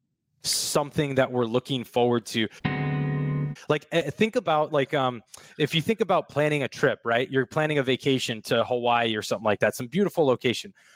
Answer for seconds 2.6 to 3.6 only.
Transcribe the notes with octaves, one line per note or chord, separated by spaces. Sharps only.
D2 D3 F#3 G#3 B3 C4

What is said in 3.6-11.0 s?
Like eh, think about like um if you think about planning a trip right? You're planning a vacation to hawaii or something like that some beautiful location